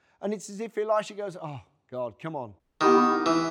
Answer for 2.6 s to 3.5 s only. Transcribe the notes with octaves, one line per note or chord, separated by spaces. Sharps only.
D#3 B3 E4 G4
E3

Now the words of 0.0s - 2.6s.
And it's as if Elisha goes, Oh, God, come on.